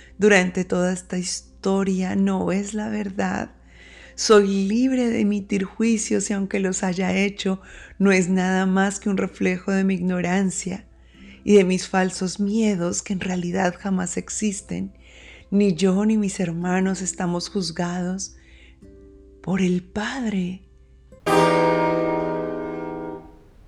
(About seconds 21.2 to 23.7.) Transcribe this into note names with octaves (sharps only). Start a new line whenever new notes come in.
E2 D#4 G4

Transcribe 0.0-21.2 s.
durante toda esta historia no es la verdad. Soy libre de emitir juicios y aunque los haya hecho, no es nada más que un reflejo de mi ignorancia y de mis falsos miedos que en realidad jamás existen. Ni yo ni mis hermanos estamos juzgados por el Padre